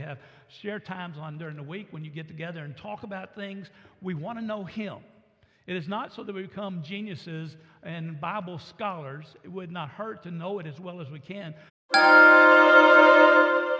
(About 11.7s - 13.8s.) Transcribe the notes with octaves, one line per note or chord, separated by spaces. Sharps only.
D#4 F4 C5 D5 G5 F6 G#6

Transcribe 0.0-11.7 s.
have share times on during the week when you get together and talk about things. We want to know Him. It is not so that we become geniuses and Bible scholars. It would not hurt to know it as well as we can.